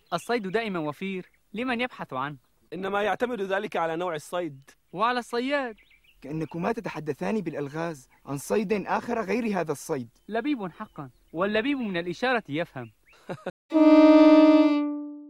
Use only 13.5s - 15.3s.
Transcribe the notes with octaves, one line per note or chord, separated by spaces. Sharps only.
D4 D#4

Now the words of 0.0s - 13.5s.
الصيد دائما وفير لمن يبحث عنه؟ إنما يعتمد ذلك على نوع الصيد. وعلى الصياد. كأنكما تتحدثان بالألغاز عن صيد آخر غير هذا الصيد لبيب حقا واللبيب من الإشارة يفهم